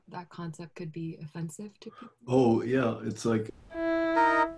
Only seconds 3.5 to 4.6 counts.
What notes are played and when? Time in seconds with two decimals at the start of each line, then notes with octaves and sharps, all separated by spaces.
3.75 E4
4.16 D#4 A#4 D#5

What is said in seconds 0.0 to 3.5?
that concept could be offensive to people. Oh yeah, it's like